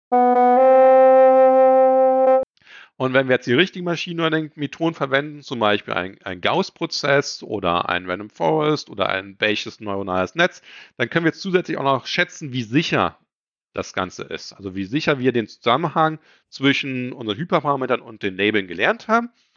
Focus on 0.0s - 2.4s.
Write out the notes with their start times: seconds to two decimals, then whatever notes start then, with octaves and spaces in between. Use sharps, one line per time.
0.12 B3
0.35 B3
0.57 C4
2.26 C4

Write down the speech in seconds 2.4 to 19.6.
Und wenn wir jetzt die richtigen Machine Learning-Methoden verwenden, zum Beispiel ein, Gauss-Prozess oder ein Random Forest oder ein Bayesian neuronales Netz, dann können wir zusätzlich auch noch schätzen, wie sicher das Ganze ist. Also wie sicher wir den Zusammenhang zwischen unseren Hyperparametern und den Labeln gelernt haben